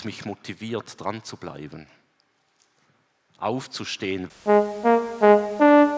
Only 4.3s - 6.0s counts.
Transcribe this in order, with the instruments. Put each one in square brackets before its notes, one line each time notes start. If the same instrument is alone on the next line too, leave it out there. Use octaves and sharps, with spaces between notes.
[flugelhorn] G#3
A#3
G#3
D4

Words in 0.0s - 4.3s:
mich motiviert, dran zu bleiben, aufzustehen,